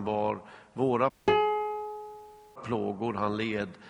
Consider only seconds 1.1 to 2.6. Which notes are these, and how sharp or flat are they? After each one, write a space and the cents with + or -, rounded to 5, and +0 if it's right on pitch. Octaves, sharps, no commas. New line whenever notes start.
G#4 +30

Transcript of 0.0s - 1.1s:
bar, våra